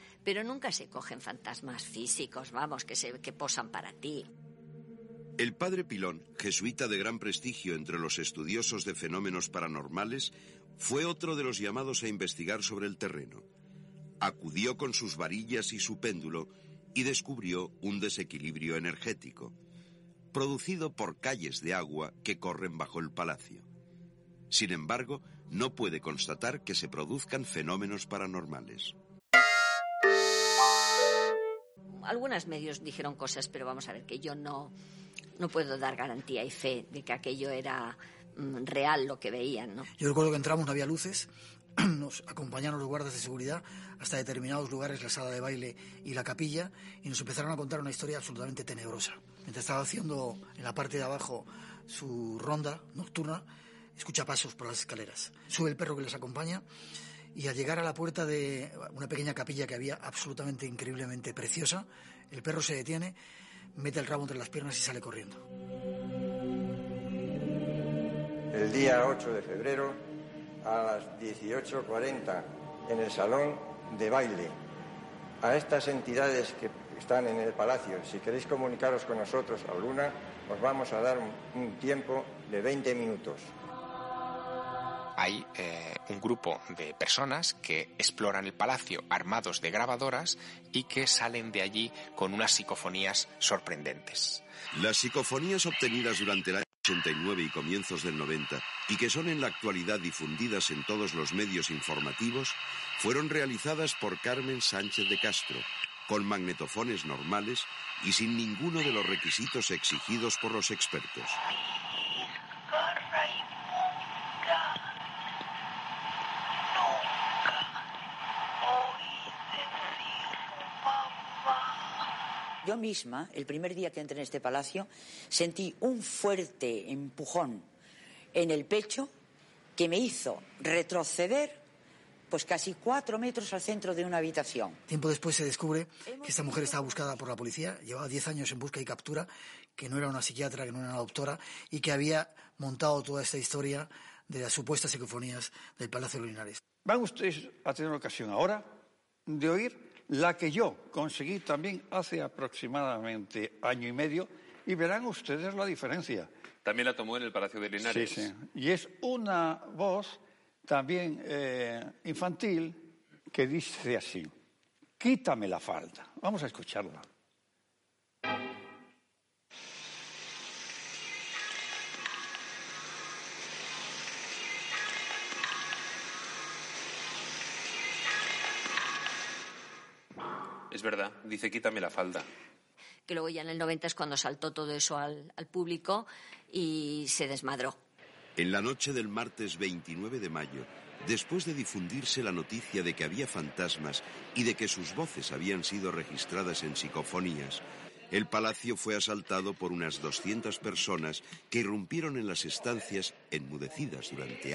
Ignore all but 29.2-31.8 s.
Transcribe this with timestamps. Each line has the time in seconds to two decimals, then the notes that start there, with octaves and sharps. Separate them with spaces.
29.33 C#5 D#5 F5 D#6 B6
30.03 A3 G4 A4 D#5 A6 A#6
30.58 G5 C6 D6
30.98 B4 D5